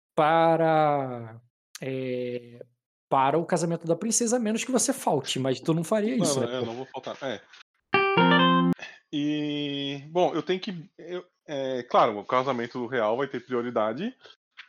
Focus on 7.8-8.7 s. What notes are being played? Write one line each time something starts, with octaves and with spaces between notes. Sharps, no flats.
G4
F3 C4 A#4
D5
C5